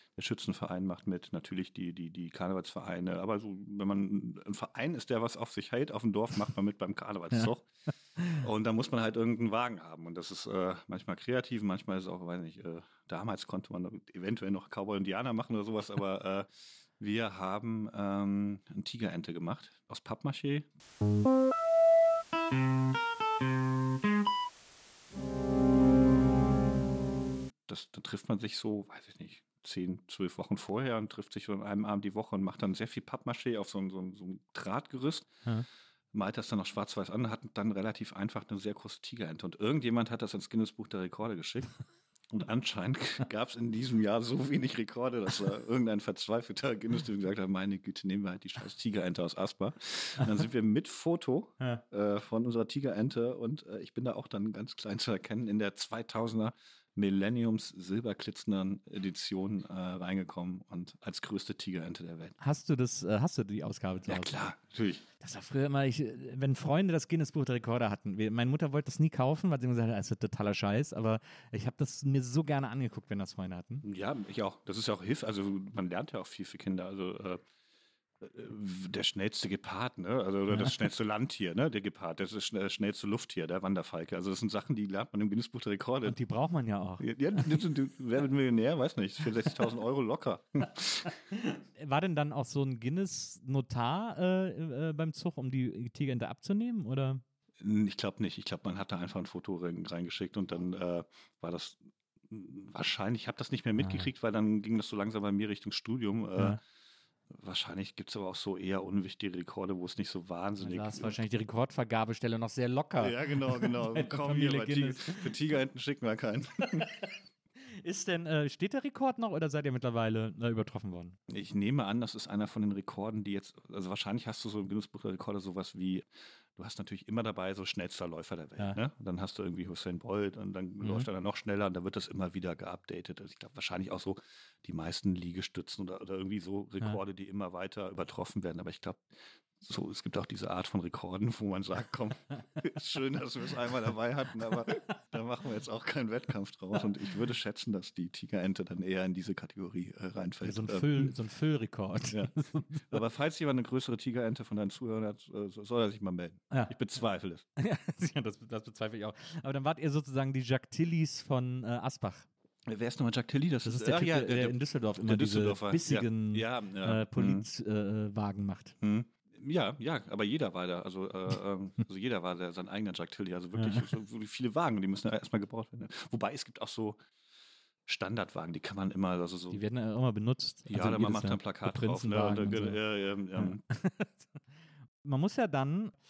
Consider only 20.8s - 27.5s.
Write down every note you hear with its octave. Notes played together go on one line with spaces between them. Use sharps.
G#2
C4
E5
E4
C3
A#4
A4
C3
G#3
B5
C2 C#3 G3 G#3 C4